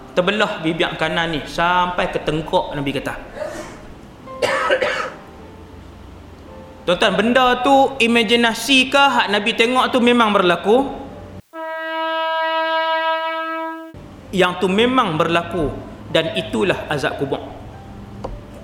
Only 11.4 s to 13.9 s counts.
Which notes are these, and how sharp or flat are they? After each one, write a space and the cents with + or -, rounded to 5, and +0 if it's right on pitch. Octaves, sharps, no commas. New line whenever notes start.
E4 -35